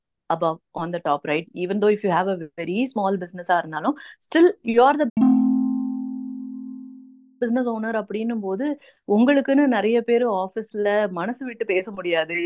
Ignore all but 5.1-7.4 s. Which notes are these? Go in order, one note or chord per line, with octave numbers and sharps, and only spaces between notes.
A3 C4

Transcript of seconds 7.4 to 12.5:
business owner அப்படின்னும் போது உங்களுக்குன்னு நிறைய பேர் ஆஃபீஸ்ல மனசு விட்டு பேச முடியாது.